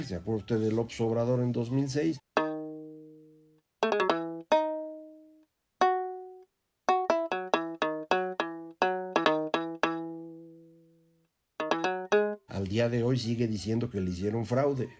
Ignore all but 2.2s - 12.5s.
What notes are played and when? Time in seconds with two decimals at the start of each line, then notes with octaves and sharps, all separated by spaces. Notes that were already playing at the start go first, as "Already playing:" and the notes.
2.37 D#3
3.83 A3
3.92 G#3
4.00 F#3
4.10 E3
4.52 D#4
5.81 F#4
6.89 F#4
7.10 E4
7.32 F#3
7.54 E3
7.82 D#3
8.11 F#3
8.40 E3
8.82 F#3
9.16 E3
9.26 D#3
9.54 E3
9.83 E3
11.60 D#3
11.71 E3
11.84 F#3
12.12 G#3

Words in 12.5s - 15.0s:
Al día de hoy sigue diciendo que le hicieron fraude.